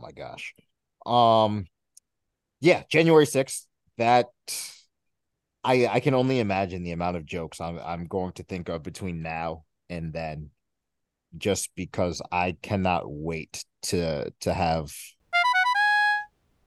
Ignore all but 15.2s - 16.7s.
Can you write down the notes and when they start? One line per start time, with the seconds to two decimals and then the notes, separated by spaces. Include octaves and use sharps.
15.33 F5
15.44 B5
15.54 F#5
15.64 B5
15.75 G#5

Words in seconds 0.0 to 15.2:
my gosh. Um, yeah, January sixth. That I I can only imagine the amount of jokes I'm I'm going to think of between now and then, just because I cannot wait to to have